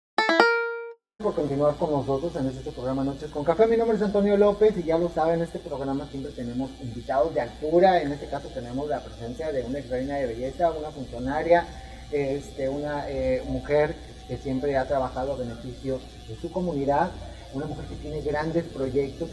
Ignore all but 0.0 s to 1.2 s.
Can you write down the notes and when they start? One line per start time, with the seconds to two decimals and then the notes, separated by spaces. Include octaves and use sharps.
0.18 A4
0.29 E4
0.40 A#4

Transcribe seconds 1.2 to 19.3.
por continuar con nosotros en este programa Noches con Café. Mi nombre es Antonio López y ya lo saben, en este programa siempre tenemos invitados de altura. En este caso tenemos la presencia de una ex reina de belleza, una funcionaria, este, una eh, mujer que siempre ha trabajado a beneficio de su comunidad, una mujer que tiene grandes proyectos,